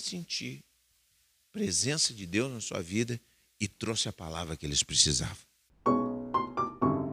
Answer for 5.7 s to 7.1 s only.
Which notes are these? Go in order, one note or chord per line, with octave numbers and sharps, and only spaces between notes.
B1 B2 G#3 C#4 C#6
C6
D6
G#1 F#2 D3 G3 C#6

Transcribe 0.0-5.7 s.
sentir presença de Deus na sua vida e trouxe a palavra que eles precisavam.